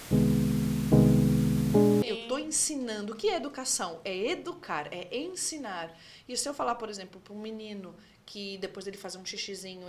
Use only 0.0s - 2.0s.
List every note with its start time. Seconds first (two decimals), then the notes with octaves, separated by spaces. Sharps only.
0.11 C2 C3 D#3 G#3 B3
0.92 C2 C3 D#3 G#3 B3
1.74 B2 G#3 D4 G#4